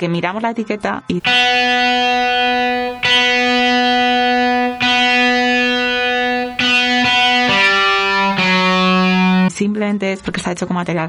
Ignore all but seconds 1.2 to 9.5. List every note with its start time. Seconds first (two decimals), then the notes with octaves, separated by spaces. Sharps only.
1.26 B3
3.05 B3
4.82 B3
6.60 B3
7.05 B3
7.49 G3
8.38 F#3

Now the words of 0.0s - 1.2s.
que miramos la etiqueta y